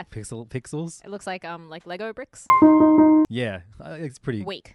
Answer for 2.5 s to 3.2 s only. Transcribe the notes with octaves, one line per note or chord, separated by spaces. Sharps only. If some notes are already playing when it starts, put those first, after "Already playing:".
Already playing: C6
D#4
D#4
D#4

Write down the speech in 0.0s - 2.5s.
pixel pixels. It looks like um like Lego bricks.